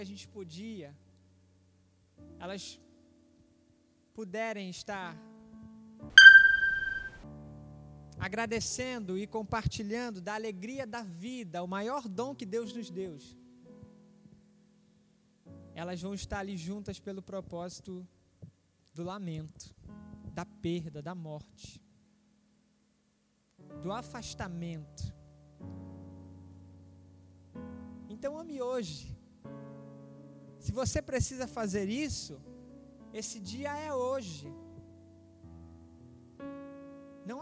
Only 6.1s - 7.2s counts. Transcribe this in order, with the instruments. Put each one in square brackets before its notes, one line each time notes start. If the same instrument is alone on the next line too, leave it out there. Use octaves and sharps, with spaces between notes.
[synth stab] G6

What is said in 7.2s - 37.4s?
agradecendo e compartilhando da alegria da vida, o maior dom que Deus nos deu. Elas vão estar ali juntas pelo propósito do lamento, da perda, da morte, do afastamento. Então ame hoje. Se você precisa fazer isso, esse dia é hoje. Não